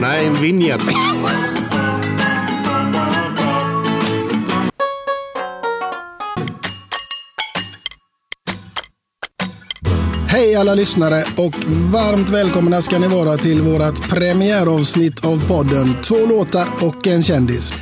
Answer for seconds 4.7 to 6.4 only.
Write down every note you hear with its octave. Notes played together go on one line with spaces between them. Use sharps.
C#5
C#5
F#3 A#3 C#4 C5
A#4
F#4
F4
G#4